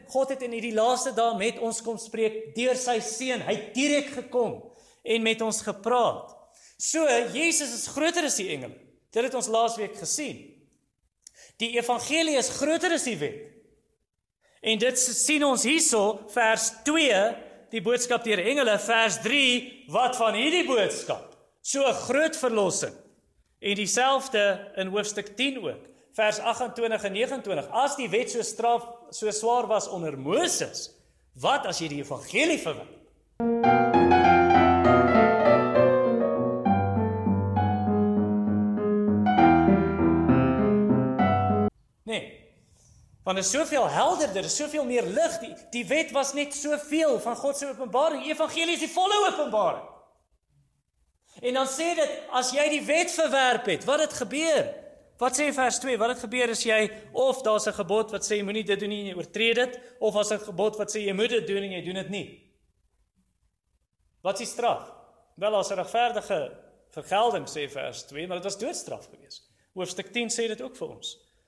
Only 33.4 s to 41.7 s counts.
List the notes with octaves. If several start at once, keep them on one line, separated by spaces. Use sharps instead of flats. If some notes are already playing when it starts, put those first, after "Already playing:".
Already playing: A#3
B2 F5 G5
F2 G#5
F#5 G#5
F3 F5 G5
G5
F2 E5 F#5
B2 D#5 F5
E5
A3 D#5 F5
D#5
B2 D5 E5
B2 C5 D5
A#3
C#5 D#5
B2
G2 F5 G5
A3
G2
G#2 F#5 G#5
G#3
G#2
G#2
G#3
G#2
F#5
E2 F5 G5
G3
E2
C3
G#3
C3
G2 E5 F#5
G#3